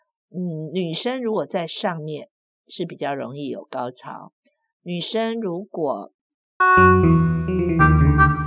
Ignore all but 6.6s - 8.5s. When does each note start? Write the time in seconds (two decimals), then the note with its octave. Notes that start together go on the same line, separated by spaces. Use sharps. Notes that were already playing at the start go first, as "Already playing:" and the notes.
Already playing: F#4
6.77 F#2 F#3
7.03 E2 E3
7.48 F#3
7.59 F3
7.69 E3
7.80 D#2 D#3 G4
8.01 C#3
8.05 D2 D3
8.19 G4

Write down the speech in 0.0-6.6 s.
嗯，女生如果在上面是比较容易有高潮。女生如果